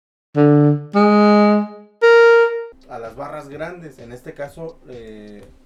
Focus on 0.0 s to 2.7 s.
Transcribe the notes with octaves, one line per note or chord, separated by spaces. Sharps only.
D3
G#3
A#4